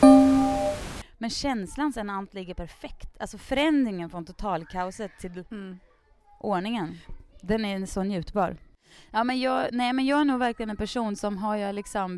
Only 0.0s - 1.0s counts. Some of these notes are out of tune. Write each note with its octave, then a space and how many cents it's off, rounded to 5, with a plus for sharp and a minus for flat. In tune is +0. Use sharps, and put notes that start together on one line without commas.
C4 +45 D5 +35 G5 +25